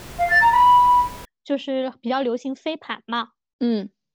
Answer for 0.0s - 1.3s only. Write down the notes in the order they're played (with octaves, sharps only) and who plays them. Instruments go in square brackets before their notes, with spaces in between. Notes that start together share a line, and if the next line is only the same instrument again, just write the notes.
[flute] F5
A6
A#5
B5